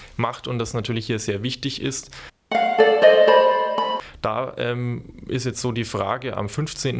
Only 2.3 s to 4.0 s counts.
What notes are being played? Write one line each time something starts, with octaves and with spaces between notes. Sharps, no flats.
F5 F#5
A4 D5
C5 D5 D#5
C5 D5 B5
B5